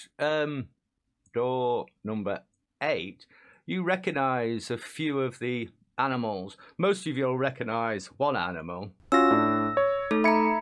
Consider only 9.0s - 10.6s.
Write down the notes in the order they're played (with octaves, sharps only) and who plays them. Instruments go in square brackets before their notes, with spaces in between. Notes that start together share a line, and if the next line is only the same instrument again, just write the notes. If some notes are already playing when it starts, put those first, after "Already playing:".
[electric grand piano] C#4 F4 F#4 [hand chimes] E6 A#6
[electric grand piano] A2 D4
C#5
[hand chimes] A3 D#4 A4
[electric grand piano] E5 G#6 C#7 [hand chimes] A#5 B5